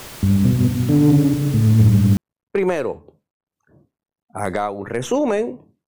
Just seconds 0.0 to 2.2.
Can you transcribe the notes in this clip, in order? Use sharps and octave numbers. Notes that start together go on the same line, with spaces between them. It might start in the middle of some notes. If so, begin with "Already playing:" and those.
G2
B2
D3
C#3
A2
F#2
G2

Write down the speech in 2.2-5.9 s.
Primero, haga un resumen